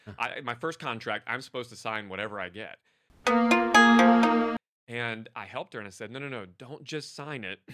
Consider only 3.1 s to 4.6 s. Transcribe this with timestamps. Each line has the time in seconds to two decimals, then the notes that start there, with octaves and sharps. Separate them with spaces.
3.26 A#3 B3
3.51 F4
3.74 A#3 G#4
3.99 F3
4.23 D#4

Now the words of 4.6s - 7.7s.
and I helped her and I said, no, no, no, don't just sign it.